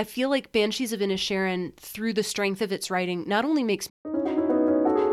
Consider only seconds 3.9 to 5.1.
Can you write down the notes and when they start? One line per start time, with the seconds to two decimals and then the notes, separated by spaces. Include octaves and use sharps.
4.05 D#4
4.14 C#4 E4
4.25 D#4 F#4
4.37 C#4 E4
4.49 B3 D#4
4.68 C#4
4.85 F#4 A4
4.95 G#4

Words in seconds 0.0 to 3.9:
I feel like banshees of inisherin through the strength of its writing not only makes